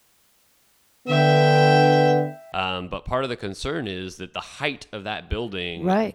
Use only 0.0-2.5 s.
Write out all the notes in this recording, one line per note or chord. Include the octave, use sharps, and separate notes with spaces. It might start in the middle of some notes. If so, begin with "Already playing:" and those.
D3 B3 E5 G5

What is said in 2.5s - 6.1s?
Um, but part of the concern is that the height of that building Right.